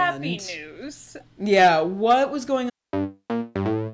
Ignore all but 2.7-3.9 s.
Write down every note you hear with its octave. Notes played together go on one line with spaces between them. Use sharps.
G2
A#2
G2
A2